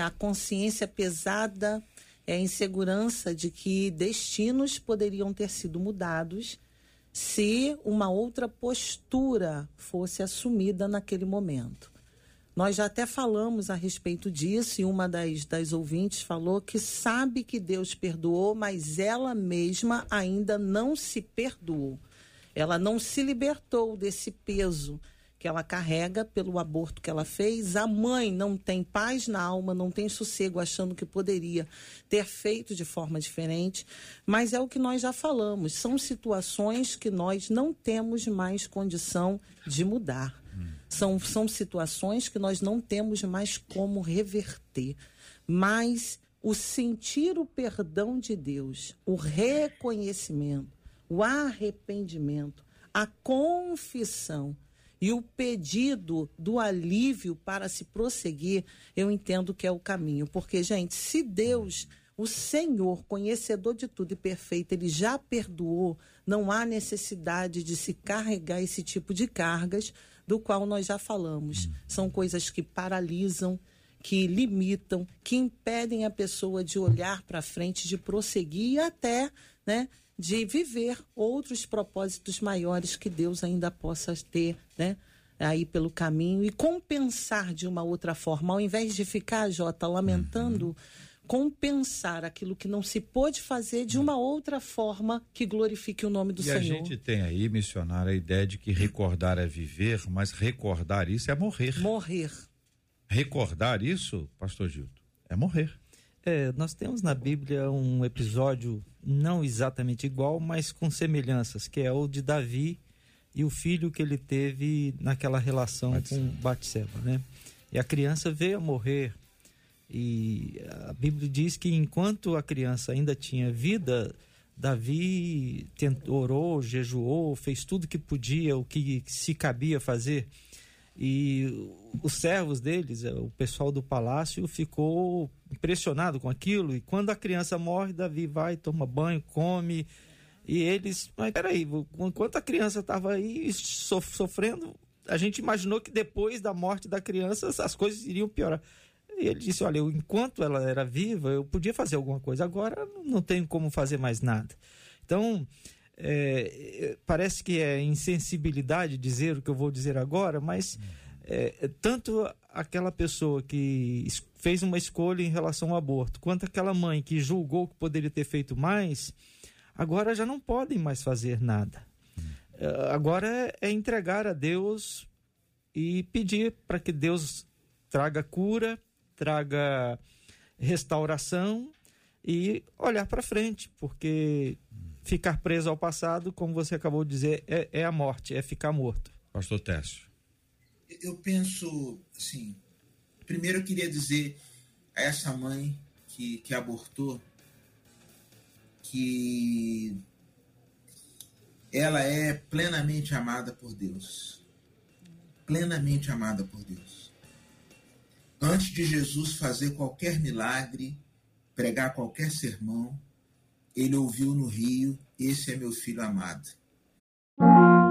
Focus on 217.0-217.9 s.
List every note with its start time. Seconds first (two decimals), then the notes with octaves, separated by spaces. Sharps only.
217.40 F3 A#3 C#4
217.55 F4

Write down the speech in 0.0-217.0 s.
a consciência pesada, é a insegurança de que destinos poderiam ter sido mudados se uma outra postura fosse assumida naquele momento. Nós já até falamos a respeito disso e uma das, das ouvintes falou que sabe que Deus perdoou, mas ela mesma ainda não se perdoou. Ela não se libertou desse peso que ela carrega pelo aborto que ela fez. A mãe não tem paz na alma, não tem sossego, achando que poderia ter feito de forma diferente. Mas é o que nós já falamos: são situações que nós não temos mais condição de mudar. São, são situações que nós não temos mais como reverter. Mas o sentir o perdão de Deus, o reconhecimento, o arrependimento, a confissão e o pedido do alívio para se prosseguir, eu entendo que é o caminho. Porque, gente, se Deus, o Senhor, conhecedor de tudo e perfeito, ele já perdoou, não há necessidade de se carregar esse tipo de cargas, do qual nós já falamos. São coisas que paralisam, que limitam, que impedem a pessoa de olhar para frente, de prosseguir e até, né, de viver outros propósitos maiores que Deus ainda possa ter, né, aí pelo caminho e compensar de uma outra forma, ao invés de ficar, Jota, lamentando, compensar aquilo que não se pôde fazer de uma outra forma que glorifique o nome do e Senhor. a gente tem aí, missionária, a ideia de que recordar é viver, mas recordar isso é morrer. Morrer. Recordar isso, pastor Gildo, é morrer. É, nós temos na Bíblia um episódio não exatamente igual, mas com semelhanças, que é o de Davi e o filho que ele teve naquela relação Batseba. com Batseba, né? E a criança veio a morrer e a Bíblia diz que enquanto a criança ainda tinha vida, Davi tentou, orou, jejuou, fez tudo que podia, o que se cabia fazer. E os servos deles, eh, o pessoal do palácio, ficou impressionado com aquilo. E quando a criança morre, Davi vai, toma banho, come. E eles, mas peraí, enquanto a criança estava aí sof- sofrendo, a gente imaginou que depois da morte da criança as coisas iriam piorar. E ele disse: Olha, eu, enquanto ela era viva, eu podia fazer alguma coisa, agora não tenho como fazer mais nada. Então, é, parece que é insensibilidade dizer o que eu vou dizer agora, mas é, tanto aquela pessoa que fez uma escolha em relação ao aborto, quanto aquela mãe que julgou que poderia ter feito mais, agora já não podem mais fazer nada. É, agora é entregar a Deus e pedir para que Deus traga cura, traga restauração e olhar para frente, porque ficar preso ao passado, como você acabou de dizer, é, é a morte, é ficar morto. Pastor Técio. Eu penso, assim, primeiro eu queria dizer a essa mãe que, que abortou que ela é plenamente amada por Deus. Plenamente amada por Deus. Antes de Jesus fazer qualquer milagre, pregar qualquer sermão, ele ouviu no rio: Esse é meu filho amado.